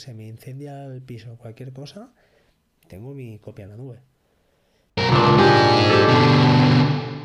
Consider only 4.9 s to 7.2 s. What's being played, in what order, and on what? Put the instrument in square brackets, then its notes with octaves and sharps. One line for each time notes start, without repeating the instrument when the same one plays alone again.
[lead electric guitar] B1 A#4
[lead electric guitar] C#2 [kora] A#2 D4
[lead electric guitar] D#4 G#4 [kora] G4
[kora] G4 A4
[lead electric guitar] B2 D3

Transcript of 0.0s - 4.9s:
se me incendia el piso, cualquier cosa. Tengo mi copia en la nube.